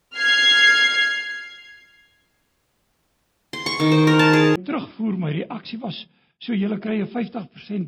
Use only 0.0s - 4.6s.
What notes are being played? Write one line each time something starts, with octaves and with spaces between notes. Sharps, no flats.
F6 G#6 C7
C6
C#6
D#3
C5
A#4
A5
G#4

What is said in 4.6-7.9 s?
terugvoer my reaksie was so julle kry 'n 50%